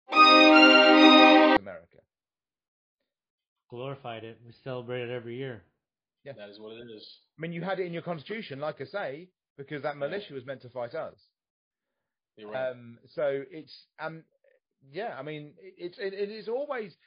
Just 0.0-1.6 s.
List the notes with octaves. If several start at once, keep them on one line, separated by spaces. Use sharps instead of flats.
C4 D#4 G4 D#6
F6
D#6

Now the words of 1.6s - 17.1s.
America. Glorified it. We celebrate it every year. Yeah, That is what it is. I mean, you had it in your constitution, like I say, because that militia was meant to fight us. You're right. Um, so it's um, yeah, I mean, it's it, it is always.